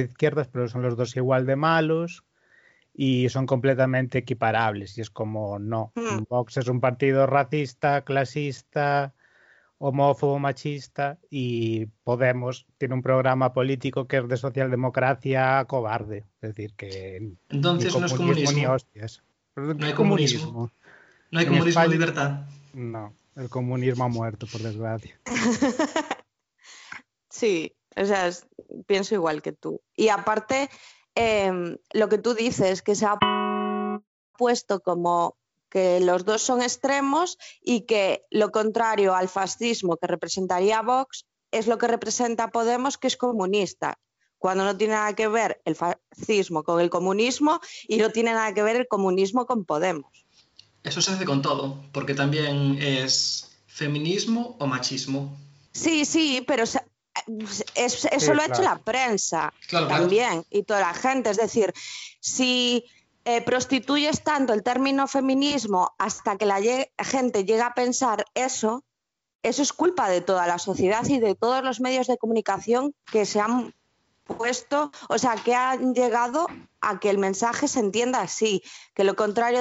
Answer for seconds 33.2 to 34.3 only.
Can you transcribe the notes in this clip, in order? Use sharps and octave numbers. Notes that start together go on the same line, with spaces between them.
G#3 F#4 B5